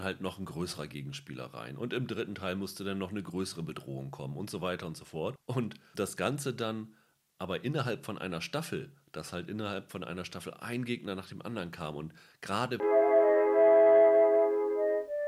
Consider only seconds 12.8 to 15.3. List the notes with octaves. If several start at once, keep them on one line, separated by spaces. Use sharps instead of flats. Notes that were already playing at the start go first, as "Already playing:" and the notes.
Already playing: C#4 E4 G#4 C5
E5
F5
E5
D#5
E5
D#5
D5